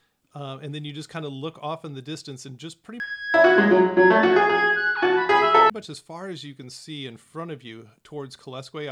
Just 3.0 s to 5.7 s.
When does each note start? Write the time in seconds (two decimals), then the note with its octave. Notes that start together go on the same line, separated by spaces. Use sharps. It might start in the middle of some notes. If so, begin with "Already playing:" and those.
Already playing: G#6
3.34 E4
3.44 F#4
3.58 G#3
3.71 F#3
3.96 F#3 G#6
4.10 A3
4.15 A6
4.23 F#4
4.32 G#4 G#6
4.49 G#4 G#6
4.76 F#6
4.96 G#5
5.02 F#4 A5
5.16 B5
5.28 G#4 B5
5.41 E5
5.54 A4